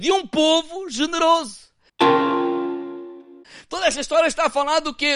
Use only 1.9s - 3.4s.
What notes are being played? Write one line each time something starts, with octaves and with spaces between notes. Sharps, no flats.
C#4 F4 A#4 G5 A5